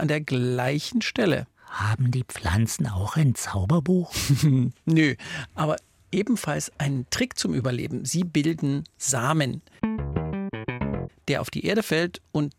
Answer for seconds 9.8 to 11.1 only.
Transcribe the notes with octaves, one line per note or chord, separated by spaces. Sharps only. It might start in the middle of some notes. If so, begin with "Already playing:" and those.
A3
C#2
D#2
G3
A2
B2
C#2
F1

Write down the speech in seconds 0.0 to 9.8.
an der gleichen Stelle. Haben die Pflanzen auch ein Zauberbuch? Nö, aber ebenfalls ein Trick zum Überleben. Sie bilden Samen,